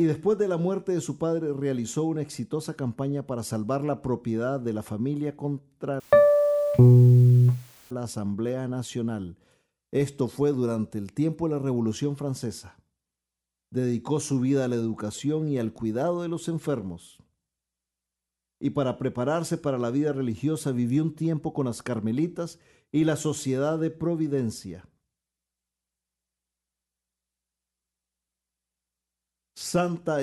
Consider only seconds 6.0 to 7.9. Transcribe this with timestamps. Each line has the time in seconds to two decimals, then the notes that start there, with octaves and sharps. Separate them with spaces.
6.13 D5
6.79 B2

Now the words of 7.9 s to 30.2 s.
la Asamblea Nacional. Esto fue durante el tiempo de la Revolución Francesa. Dedicó su vida a la educación y al cuidado de los enfermos. Y para prepararse para la vida religiosa vivió un tiempo con las Carmelitas y la Sociedad de Providencia. Santa